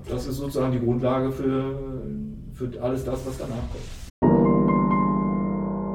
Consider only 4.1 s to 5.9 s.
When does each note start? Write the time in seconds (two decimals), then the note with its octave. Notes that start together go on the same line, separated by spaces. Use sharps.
4.22 G1 G2 E3 A#3 A#5
4.45 C6
4.68 C6
4.91 C6